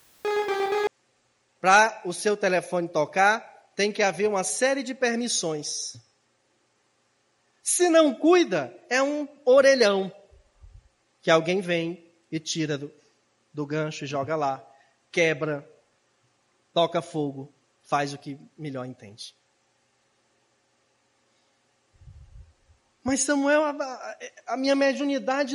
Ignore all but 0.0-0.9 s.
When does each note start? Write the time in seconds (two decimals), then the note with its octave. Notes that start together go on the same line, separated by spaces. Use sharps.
0.25 G#4
0.48 G4
0.72 G#4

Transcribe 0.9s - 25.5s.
Para o seu telefone tocar, tem que haver uma série de permissões. Se não cuida, é um orelhão que alguém vem e tira do, do gancho e joga lá, quebra, toca fogo, faz o que melhor entende. Mas Samuel, a, a, minha mediunidade